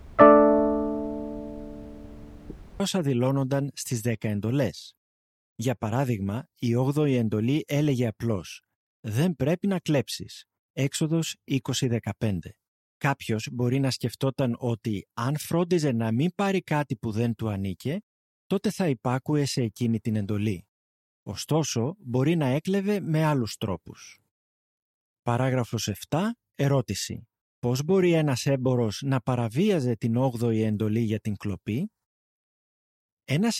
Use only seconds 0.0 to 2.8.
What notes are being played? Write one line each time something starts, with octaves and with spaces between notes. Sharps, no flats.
A3 D4 D5 E5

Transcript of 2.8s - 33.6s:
όσα δηλώνονταν στις 10 εντολές. Για παράδειγμα, η 8η εντολή έλεγε απλώς «Δεν πρέπει να κλέψεις». Έξοδος 20.15. Κάποιος μπορεί να σκεφτόταν ότι αν φρόντιζε να μην πάρει κάτι που δεν του ανήκε, τότε θα υπάκουε σε εκείνη την εντολή. Ωστόσο, μπορεί να έκλεβε με άλλους τρόπους. Παράγραφος 7. Ερώτηση. Πώς μπορεί ένας έμπορος να παραβίαζε την 8η εντολή για την κλοπή; Ένας